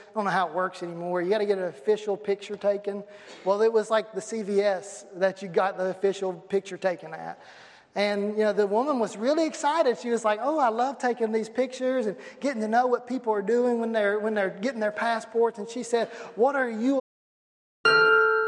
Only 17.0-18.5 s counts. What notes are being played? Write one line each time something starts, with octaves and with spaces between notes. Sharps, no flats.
A4 F6 G6